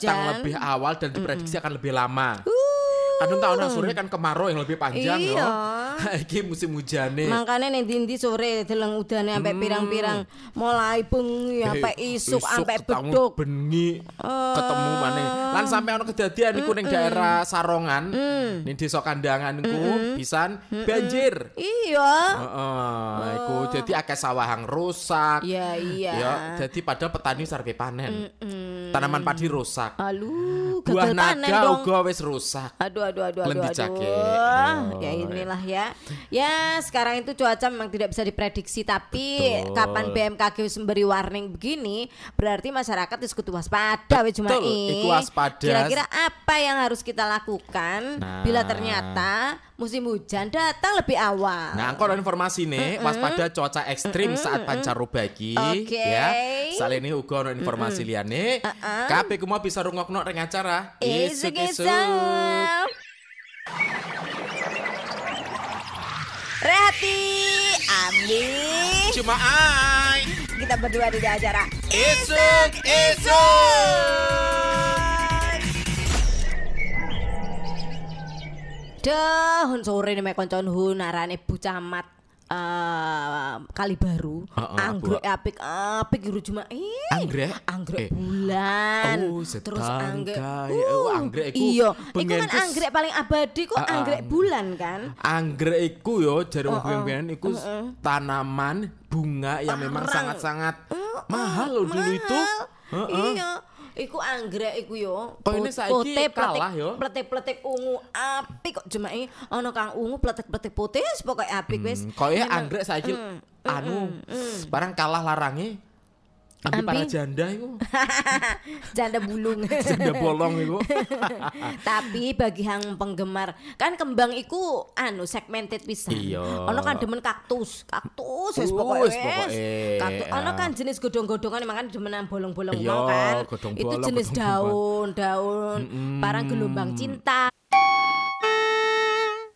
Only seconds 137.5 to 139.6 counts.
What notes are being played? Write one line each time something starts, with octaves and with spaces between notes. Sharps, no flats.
G5 C#6
A4 A#6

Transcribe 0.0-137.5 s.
Datang lebih awal dan diprediksi akan lebih lama. Kadang tahun sore kan kemarau yang lebih panjang Iya. yo. iki musim hujan nih. Makanya nih dindi sore deleng udane sampai pirang-pirang mulai bengi sampai isuk sampai beduk. bengi Oh. ketemu mana lan sampai ono kejadian niku ning daerah Sarongan ning desa kandangan niku pisan banjir Iya. Heeh, iku jadi akeh sawahang rusak. Iya iya. Ya, jadi padahal petani sarpe panen. Tanaman padi rusak. Aduh, Buah naga uga wis rusak. Aduh, aduh, aduh, aduh, Lendir aduh. cake. Ya Oh. inilah ya. Ya sekarang itu cuaca memang tidak bisa diprediksi, tapi Betul. kapan BMKG wis memberi warning begini, berarti masyarakat harus kudu waspada wis cuma iku waspada. Kira-kira apa yang harus kita lakukan Nah. bila ternyata musim hujan datang lebih awal? Nah, ada informasi nih, waspada cuaca ekstrim saat pancaroba iki, Oke. ya. Sal ini uga ono informasi liyane. Uh-uh. Kabeh ku mau bisa rungokno ring acara Isuk-isuk. Rehati, Ambi, Cuma ai kita berdua di acara Isuk Dahun sore nih mek koncon hun arane Bu Camat eh kali baru Heeh, anggrek Bu. apik apik guru cuma eh Anggrek? anggrek Eh. bulan Oh, terus anggrek Oh, anggrek iku iya iku kan anggrek paling abadi kok ah. anggrek bulan kan Anggrek iku yo jare wong biyen iku tanaman bunga yang memang Larang. sangat-sangat mahal loh dulu itu. Heeh. Iya, iku anggrek iku yo. Kok ini saiki kalah yo? Pletik-pletik ungu apik kok ini ono kang ungu pletik-pletik putih pokoke apik wis. Kok ya Memang- anggrek saiki anu barang kalah larange Ambil Ambi. para janda iku. janda bulung. Janda bolong iku. Tapi bagi yang penggemar kan kembang iku anu segmented pisan. Iya. Ono kan demen kaktus, kaktus wis pokoke Kaktus. Ono ya. kan jenis godhong-godhongan emang kan demenan bolong-bolong Iya, mau kan. Itu jenis daun, daun parang gelombang cinta.